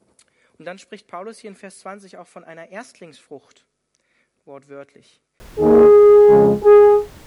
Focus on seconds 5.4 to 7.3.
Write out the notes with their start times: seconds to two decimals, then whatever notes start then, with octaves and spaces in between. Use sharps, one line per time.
5.58 D#2 D#3 A#3 G#4
6.28 F2 C#3 G#3
6.63 G#4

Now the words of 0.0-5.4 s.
Und dann spricht Paulus hier in Vers 20 auch von einer Erstlingsfrucht, wortwörtlich,